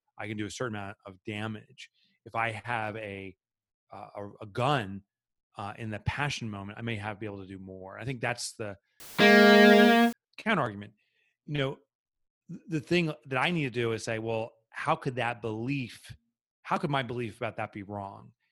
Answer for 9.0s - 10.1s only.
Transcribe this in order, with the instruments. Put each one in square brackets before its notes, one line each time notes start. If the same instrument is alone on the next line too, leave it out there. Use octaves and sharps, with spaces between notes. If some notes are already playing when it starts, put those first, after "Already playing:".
[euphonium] G#3 [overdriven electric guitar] A#3